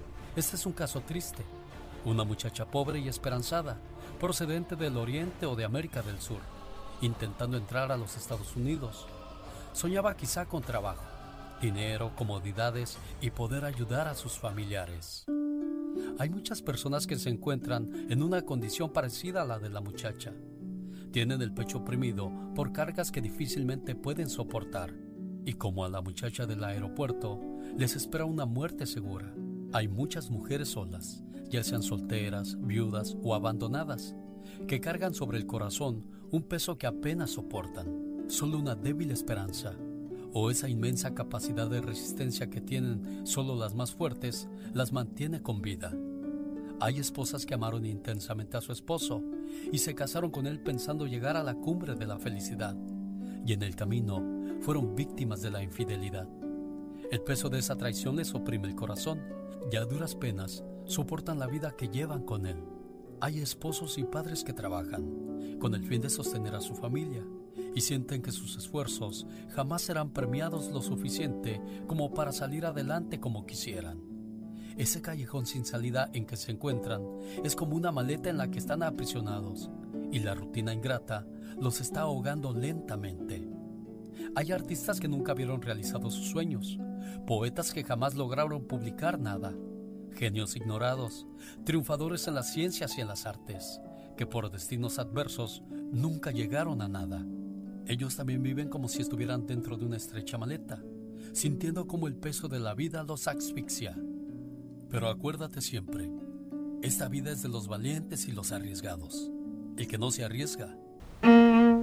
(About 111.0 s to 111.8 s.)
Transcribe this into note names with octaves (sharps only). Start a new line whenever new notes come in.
A#3